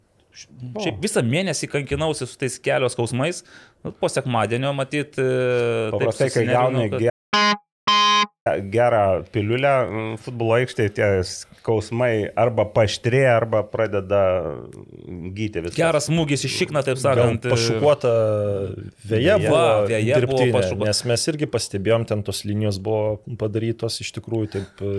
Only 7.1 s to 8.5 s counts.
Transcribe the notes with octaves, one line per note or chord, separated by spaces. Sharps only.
G#3
G#3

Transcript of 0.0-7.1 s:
Šiaip visą mėnesį kankinausi su tais kelios skausmais, Nu, po sekmadienio matyt. E, Paprastai, kai gauni